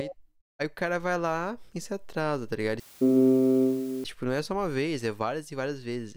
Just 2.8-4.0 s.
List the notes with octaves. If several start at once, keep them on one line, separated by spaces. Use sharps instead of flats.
C3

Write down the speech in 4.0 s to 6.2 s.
E, tipo, não é só uma vez, é várias e várias vezes.